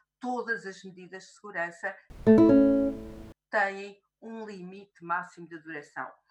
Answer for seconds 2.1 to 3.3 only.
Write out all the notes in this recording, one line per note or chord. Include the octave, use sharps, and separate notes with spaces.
A3
E4
C#4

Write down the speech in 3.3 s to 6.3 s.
têm um limite máximo de duração.